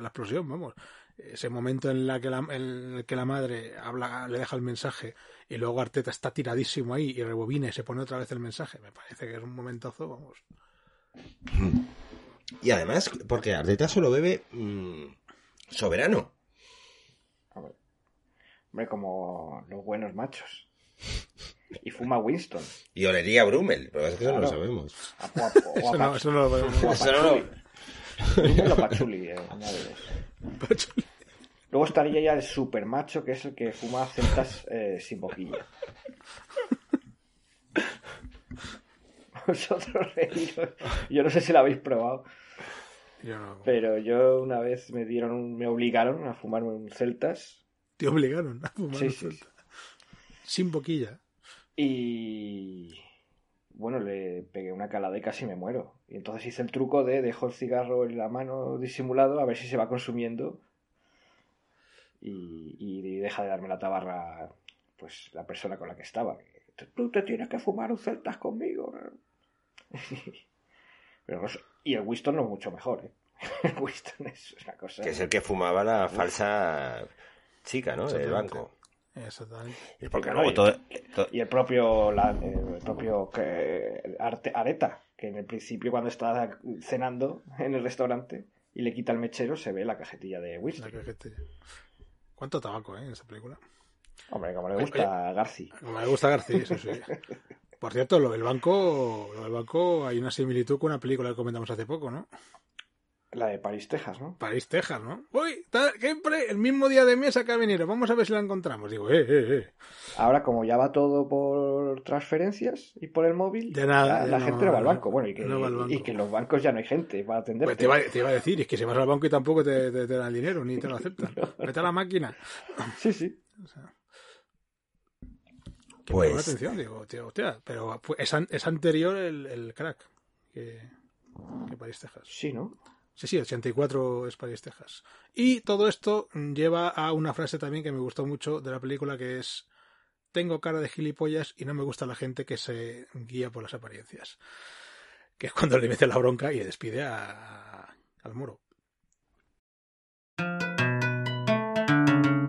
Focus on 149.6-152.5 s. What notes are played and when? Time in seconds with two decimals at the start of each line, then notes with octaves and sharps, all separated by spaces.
150.38 F3
150.60 B4
150.78 B2
151.02 B4
151.26 B5
151.47 A3
151.76 A3
151.88 D3
152.07 C#3
152.24 C#3